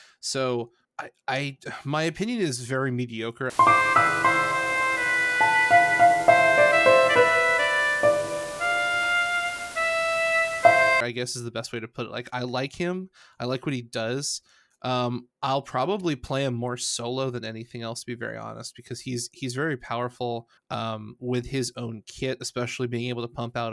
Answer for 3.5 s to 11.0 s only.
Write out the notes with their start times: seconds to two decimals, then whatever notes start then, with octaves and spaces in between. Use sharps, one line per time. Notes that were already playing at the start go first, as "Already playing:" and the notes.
3.59 C6
3.67 C5 D6
3.95 B4 E6
4.24 C5 C6
4.54 C5
4.97 B4
5.41 A5
5.71 F5
5.99 F5
6.28 C5 E5
6.58 D5
6.72 E5
6.86 C5
7.09 D5
7.16 B4 E5
7.59 D5
8.03 D5
8.61 F5
9.77 E5
10.64 C5 E5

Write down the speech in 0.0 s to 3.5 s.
So I, I my opinion is very mediocre.